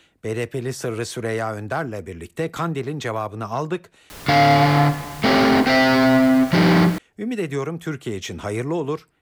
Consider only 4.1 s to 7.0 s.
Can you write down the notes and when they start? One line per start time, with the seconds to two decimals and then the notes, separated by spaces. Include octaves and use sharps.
4.28 D3 F5
5.24 A3 C4 G4 C#5
5.67 C4 C5 E5
6.53 F3 G3 D#4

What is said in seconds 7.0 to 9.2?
Ümit ediyorum Türkiye için hayırlı olur.